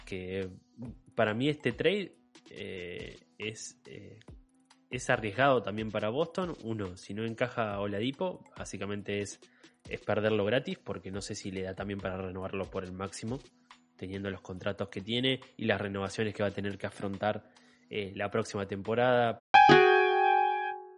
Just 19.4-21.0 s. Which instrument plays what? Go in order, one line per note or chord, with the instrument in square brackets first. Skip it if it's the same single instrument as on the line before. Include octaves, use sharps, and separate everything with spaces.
[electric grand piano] G5 G#5
[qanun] F#4 G#4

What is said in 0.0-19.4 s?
Que para mí este trade eh, es, es arriesgado también para Boston. Uno, si no encaja Oladipo, básicamente es, es perderlo gratis, porque no sé si le da también para renovarlo por el máximo, teniendo los contratos que tiene y las renovaciones que va a tener que afrontar eh, la próxima temporada,